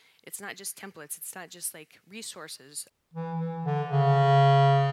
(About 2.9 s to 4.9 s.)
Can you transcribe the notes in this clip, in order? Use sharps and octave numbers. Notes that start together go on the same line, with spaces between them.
E3
E3
D3
C#3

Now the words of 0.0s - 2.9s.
it's not just templates. It's not just like resources.